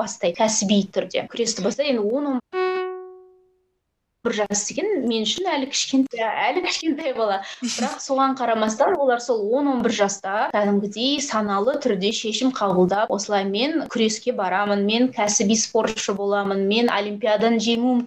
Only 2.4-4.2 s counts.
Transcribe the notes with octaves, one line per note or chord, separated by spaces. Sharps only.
F#4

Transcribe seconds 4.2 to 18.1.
бір жас деген мен үшін әлі кішкентай әлі кішкентай бала. Бірақ соған қарамастан олар сол он он бір жаста кәдімгідей саналы түрде шешім қабылдап осылай мен күреске барамын мен кәсіби спортшы боламын мен олимпиаданы жеңуім